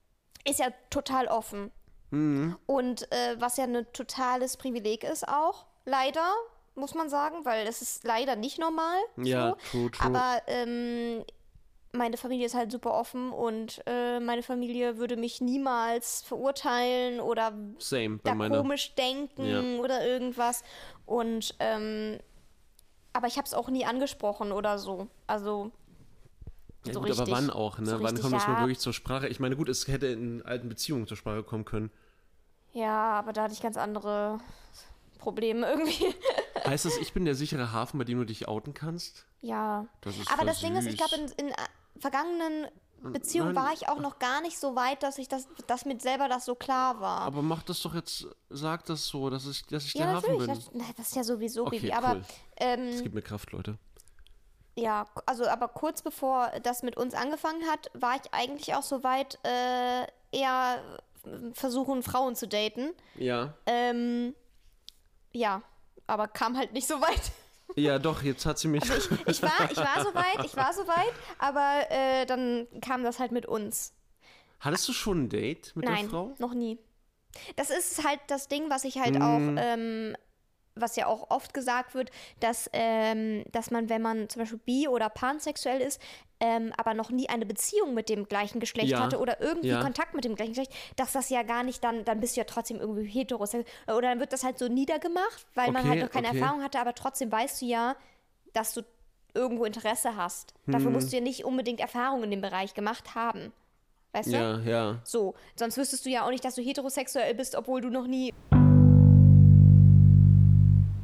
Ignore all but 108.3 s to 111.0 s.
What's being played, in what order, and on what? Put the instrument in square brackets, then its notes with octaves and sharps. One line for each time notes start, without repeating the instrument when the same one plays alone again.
[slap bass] G1 B3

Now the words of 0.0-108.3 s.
ist ja total offen. Mhm. Und äh, was ja ein totales Privileg ist auch, leider, muss man sagen, weil es ist leider nicht normal. Ja, so. true, true. Aber ähm, meine Familie ist halt super offen und äh, meine Familie würde mich niemals verurteilen oder Same, da komisch denken Ja. oder irgendwas. Und ähm, aber ich habe es auch nie angesprochen oder so. Also Ja, so gut, richtig. aber wann auch, ne? So wann richtig, kommt das mal wirklich zur Sprache? Ich meine, gut, es hätte in alten Beziehungen zur Sprache kommen können. Ja, aber da hatte ich ganz andere Probleme irgendwie. Heißt das, ich bin der sichere Hafen, bei dem du dich outen kannst? ja. Das aber das Ding ist, ich glaube, in, in äh, vergangenen Beziehungen Nein. war ich auch noch gar nicht so weit, dass ich das, dass mit selber das so klar war. Aber mach das doch jetzt, sag das so, dass ich, dass ich der ja, Hafen natürlich. bin. Das, das ist ja sowieso, Okay, Baby. Aber cool. ähm, Das gibt mir Kraft, Leute. Ja, also aber kurz bevor das mit uns angefangen hat, war ich eigentlich auch so weit, äh, eher versuchen, Frauen zu daten. Ja. Ähm, ja, aber kam halt nicht so weit. Ja, doch, jetzt hat sie mich. Also ich, ich, war, ich war so weit, ich war so weit, aber äh, dann kam das halt mit uns. Hattest du schon ein Date mit Nein, der Frau? noch nie. Das ist halt das Ding, was ich halt Mhm. auch, ähm, was ja auch oft gesagt wird, dass, ähm, dass man, wenn man zum Beispiel bi- oder pansexuell ist, ähm, aber noch nie eine Beziehung mit dem gleichen Geschlecht Ja. hatte oder irgendwie Ja. Kontakt mit dem gleichen Geschlecht, dass das ja gar nicht dann, dann bist du ja trotzdem irgendwie heterosexuell. Oder dann wird das halt so niedergemacht, weil man Okay, halt noch keine okay. Erfahrung hatte, aber trotzdem weißt du ja, dass du irgendwo Interesse hast. Hm. Dafür musst du ja nicht unbedingt Erfahrung in dem Bereich gemacht haben. Weißt du? Ja, ja. So, sonst wüsstest du ja auch nicht, dass du heterosexuell bist, obwohl du noch nie